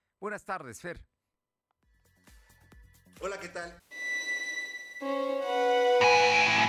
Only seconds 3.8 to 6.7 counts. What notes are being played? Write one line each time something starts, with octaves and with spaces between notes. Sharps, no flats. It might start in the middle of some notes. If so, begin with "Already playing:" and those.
B6
C#4 C5
B4 F#5
A2 G#5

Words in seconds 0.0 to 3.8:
Buenas tardes, Fer. Hola, ¿qué tal?